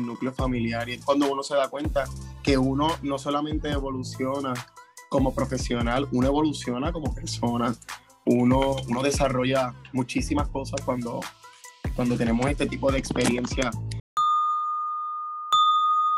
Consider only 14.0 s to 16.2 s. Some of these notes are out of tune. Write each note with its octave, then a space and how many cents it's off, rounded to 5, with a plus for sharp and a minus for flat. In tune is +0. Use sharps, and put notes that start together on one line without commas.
D#6 -30
D#6 -10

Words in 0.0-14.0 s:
núcleo familiar. Y es cuando uno se da cuenta que uno no solamente evoluciona como profesional, uno evoluciona como persona. Uno, uno desarrolla muchísimas cosas cuando, cuando tenemos este tipo de experiencia